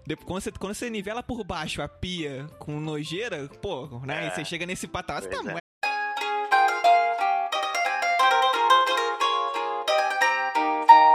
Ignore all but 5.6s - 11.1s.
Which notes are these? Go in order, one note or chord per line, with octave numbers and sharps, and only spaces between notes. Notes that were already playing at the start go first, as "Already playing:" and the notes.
C#4 G#4 G#5
C#4 G#4
A#3 F4 G#4 G5
F5
A#3 F4 G#4 F5
C#4 G4
C#4 G4 D#5
D#5
F5
C4 G4 G#5
F5
C4 G4 C5
A#4
C5
C#4 F4 G#4 A#4
C5
C#4 F4 G#4 C5
A#4
A#3 F4 G#4 C#5
A#3 F4 G#4
C4 G4 D#5
G#5
G5
C4 G4 A#5
A#3 D#4 G4
A#3 D#4 G4 A#5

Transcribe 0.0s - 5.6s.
quando você, quando você nivela por baixo a pia com nojeira, pô, né? É. Você chega nesse patamar, você tá, é.